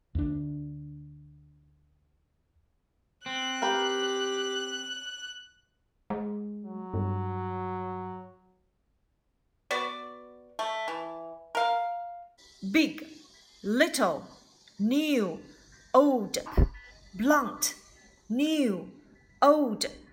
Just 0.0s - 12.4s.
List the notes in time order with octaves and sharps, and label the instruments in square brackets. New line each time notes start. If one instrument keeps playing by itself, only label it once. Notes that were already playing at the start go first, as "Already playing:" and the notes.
[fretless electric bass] D2 D4
[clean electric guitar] C4 [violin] F#6
[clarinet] G4 [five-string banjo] A#4 B4 G5
[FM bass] G#3
[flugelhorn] F#3
[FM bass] G2
[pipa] B3 F#4 D5
A3
E3
A#4 F5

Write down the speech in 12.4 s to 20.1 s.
big, little。new, old, blunt, new, old,